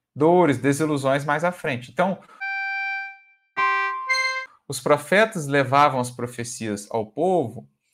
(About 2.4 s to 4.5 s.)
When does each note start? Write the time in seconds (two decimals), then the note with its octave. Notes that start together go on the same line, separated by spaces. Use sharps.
2.41 G5
3.57 G4 C6
4.09 C5 C7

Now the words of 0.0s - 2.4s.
dores, desilusões mais à frente. Então,